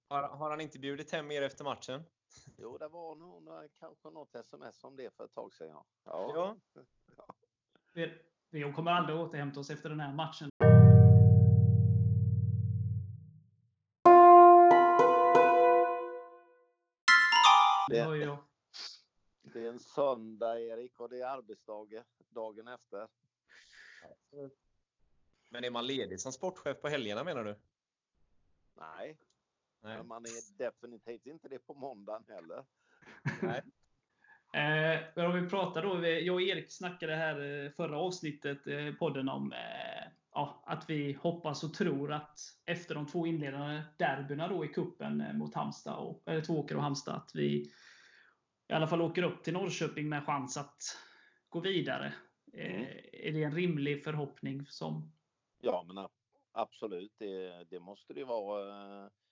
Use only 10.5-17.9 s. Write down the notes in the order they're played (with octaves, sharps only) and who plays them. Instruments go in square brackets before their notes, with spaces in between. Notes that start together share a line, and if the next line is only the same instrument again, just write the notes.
[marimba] G2 A#2 D#3 F#3
[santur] F4
B5
B4
B4
[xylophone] C6 E6 F6 A6 B6 C7
A#5 B5
G5 G#5 C6 D6 D#6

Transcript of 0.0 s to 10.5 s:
Har, har han inte bjudit hem er efter matchen? Jo, det var nog kanske något sms om det för ett tag sedan. Ja. Ja. Ja. Vi, vi kommer aldrig återhämta oss efter den här matchen.